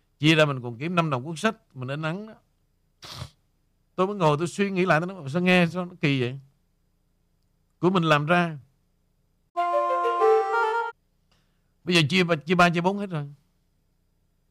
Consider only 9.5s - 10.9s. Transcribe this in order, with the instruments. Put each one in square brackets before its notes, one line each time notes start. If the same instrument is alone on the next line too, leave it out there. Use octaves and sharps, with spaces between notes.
[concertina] F4 [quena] F5
[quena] D5
C5
A#4
[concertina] G4 [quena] A4
[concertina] A#4
A4
A#4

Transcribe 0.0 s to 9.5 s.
Chia ra mình còn kiếm 5 đồng cuốn sách Mình đến nắng đó. Tôi mới ngồi tôi suy nghĩ lại tôi nói, Sao nghe sao nó kỳ vậy? Của mình làm ra.